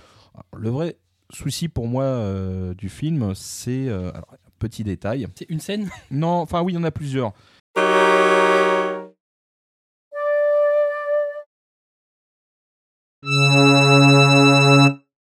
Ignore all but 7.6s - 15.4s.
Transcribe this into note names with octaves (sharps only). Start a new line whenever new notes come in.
F#3 D#4 G4 A#4 C#5
D5
C#3 E6